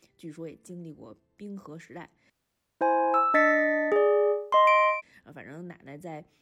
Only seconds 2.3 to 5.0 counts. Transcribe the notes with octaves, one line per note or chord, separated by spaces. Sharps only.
E4 C5 G#5
E6
D4 D#5 A6 B6 C#7
G#4 D5
D#5 C6
D7